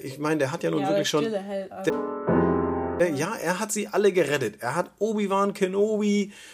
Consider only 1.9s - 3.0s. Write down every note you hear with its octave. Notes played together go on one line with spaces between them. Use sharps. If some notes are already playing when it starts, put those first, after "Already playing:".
Already playing: G#3 B3 D4 A4
F2 C3 E3 G#3 B3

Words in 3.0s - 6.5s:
der, ja, er hat sie alle gerettet. Er hat Obi-Wan Kenobi,